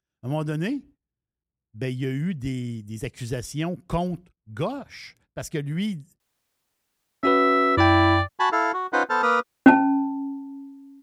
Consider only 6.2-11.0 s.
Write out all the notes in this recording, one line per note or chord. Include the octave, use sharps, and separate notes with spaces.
C#4 F#4 B4 E5
F#2 E4 D5 G5
F#4 G#5 A5 B5
E4 A4 F5
F#4
C#4 D#4 F4 B4 C5 F#5
B3 A4 C5 A5 F6
A#3 B4 D#6 F6
C#4 A5